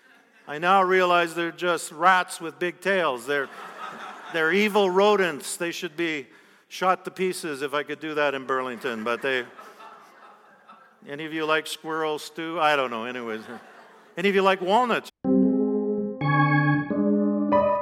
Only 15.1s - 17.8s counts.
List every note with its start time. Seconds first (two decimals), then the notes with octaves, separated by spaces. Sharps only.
15.24 G3 C4
15.43 G#3
16.21 D3 G#5 C#6
16.90 G#3 D4
17.52 D5 D#5 B5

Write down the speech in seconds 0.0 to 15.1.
I now realize they're just rats with big tails. They're, they're evil rodents. They should be shot to pieces if I could do that in Burlington, but they. Any of you like squirrel stew? I don't know. Anyways, any of you like walnuts?